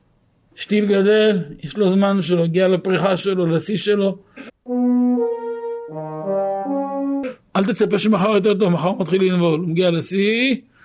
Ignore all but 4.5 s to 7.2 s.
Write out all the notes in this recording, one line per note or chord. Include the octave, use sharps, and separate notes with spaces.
B3
A#4
D#3
G3
C#4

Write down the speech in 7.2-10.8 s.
אל תצפה שמחר יותר טוב, מחר הוא מתחיל לנבול, הוא מגיע לשיא,